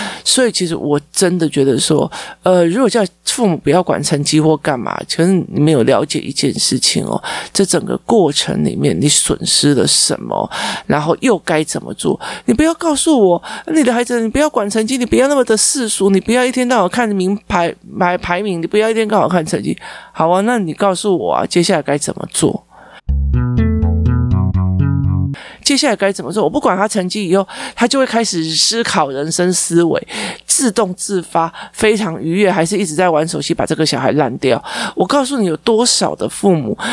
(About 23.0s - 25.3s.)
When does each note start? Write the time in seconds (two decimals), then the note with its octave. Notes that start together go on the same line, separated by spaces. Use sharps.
23.09 C#2
23.34 B2
23.57 E2 A3
23.82 E2
24.06 B2
24.31 F#2
24.54 F#2
24.79 C#3
25.04 F#2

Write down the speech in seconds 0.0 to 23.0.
所以其实我真的觉得说，呃，如果叫父母不要管成绩或干嘛，其实你没有了解一件事情哦，这整个过程里面你损失了什么，然后又该怎么做？你不要告诉我，你的孩子，你不要管成绩，你不要那么的世俗，你不要一天到晚看名牌买排名，你不要一天到晚看成绩。好啊，那你告诉我啊，接下来该怎么做？